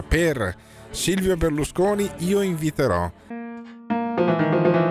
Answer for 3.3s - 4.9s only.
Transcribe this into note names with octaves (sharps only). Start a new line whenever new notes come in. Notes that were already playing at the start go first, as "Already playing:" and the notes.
Already playing: A#3
A#3
F3
E3
D#3
F3
F3
E3